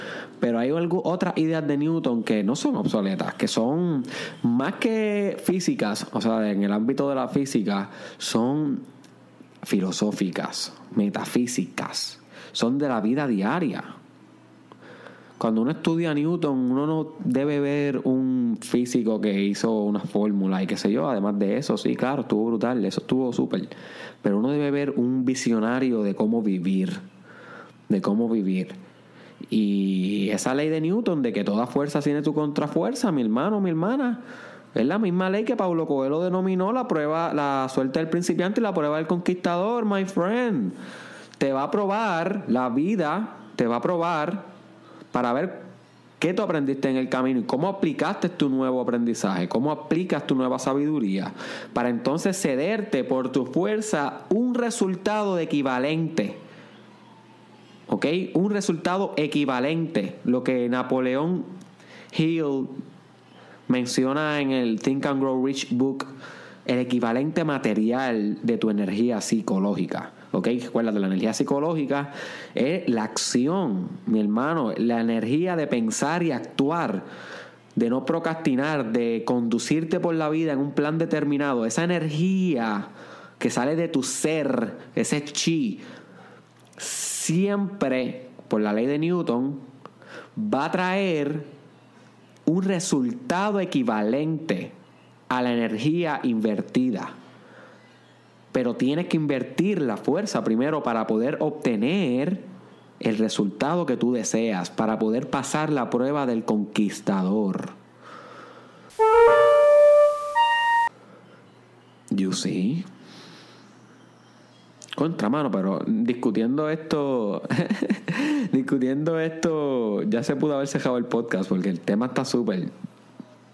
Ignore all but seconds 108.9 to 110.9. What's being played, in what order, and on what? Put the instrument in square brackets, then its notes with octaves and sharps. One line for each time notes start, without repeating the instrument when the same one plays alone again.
[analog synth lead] A4
A#4
D5
A#5